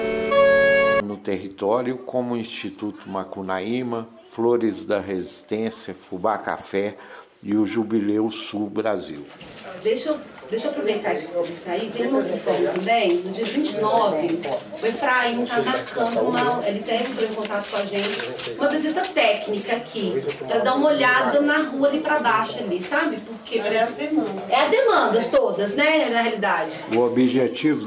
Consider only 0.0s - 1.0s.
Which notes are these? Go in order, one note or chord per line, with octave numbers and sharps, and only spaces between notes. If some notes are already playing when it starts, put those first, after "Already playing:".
Already playing: G2 F#3 A3
C#3 F#3 A3 C#5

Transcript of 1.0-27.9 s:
no território, como o Instituto Macunaíma, Flores da Resistência, Fubá Café, e o Jubileu Sul Brasil. Deixa eu, deixa eu aproveitar que você está aí, tem uma outra forma também, no dia 29, o Efraim está marcando uma, ele tem entrou em contato com a gente, uma visita técnica aqui, para dar uma olhada na rua ali para baixo ali, sabe? Porque é as demandas. É as demandas todas, né, na realidade. O objetivo